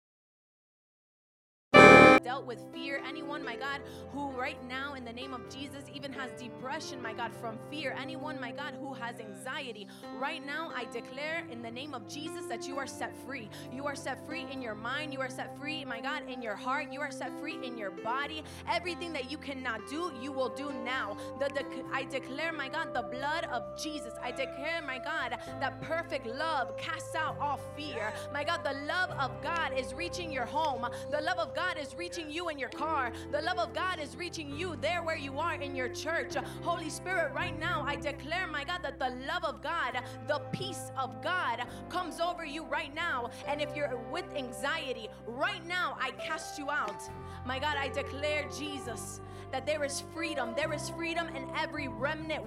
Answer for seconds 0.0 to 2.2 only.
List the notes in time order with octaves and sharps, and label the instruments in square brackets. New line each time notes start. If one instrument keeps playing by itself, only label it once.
[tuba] D#1 [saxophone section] G#2 G#4 D5 [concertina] C4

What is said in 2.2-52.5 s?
dealt with fear, anyone, my God, who right now, in the name of Jesus, even has depression, my God, from fear, anyone, my God, who has anxiety, right now, I declare in the name of Jesus that you are set free. You are set free in your mind, you are set free, my God, in your heart, you are set free in your body. Everything that you cannot do, you will do now. The, the, I declare, my God, the blood of Jesus. I declare, my God, that perfect love casts out all fear. My God, the love of God is reaching your home. The love of God is reaching you in your car. The love of God is reaching you there where you are in your church. Holy Spirit, right now, I declare, my God, that the love of God, the peace of God comes over you right now. And if you're with anxiety, right now, I cast you out. My God, I declare, Jesus, that there is freedom. There is freedom in every remnant